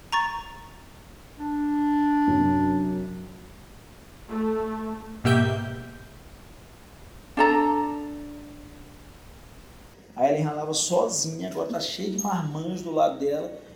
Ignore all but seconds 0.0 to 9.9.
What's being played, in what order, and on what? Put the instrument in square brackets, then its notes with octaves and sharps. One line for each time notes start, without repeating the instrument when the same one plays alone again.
[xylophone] A#5 C#6 A6
[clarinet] D4
[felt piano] F#2 C3 F#3
[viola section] A3
[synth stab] G#2 B2 A#3 G4 E5 G6
[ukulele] D4 A4 A#5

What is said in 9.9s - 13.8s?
a Ellen ralava sozinha, agora tá cheio de marmanjos do lado dela,